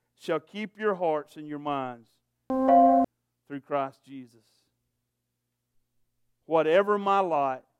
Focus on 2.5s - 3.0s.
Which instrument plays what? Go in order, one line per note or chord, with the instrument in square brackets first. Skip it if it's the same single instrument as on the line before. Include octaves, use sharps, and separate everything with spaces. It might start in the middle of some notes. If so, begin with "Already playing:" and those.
Already playing: [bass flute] C4
[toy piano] C#5 F5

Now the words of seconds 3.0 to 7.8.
through Christ Jesus. Whatever my lot,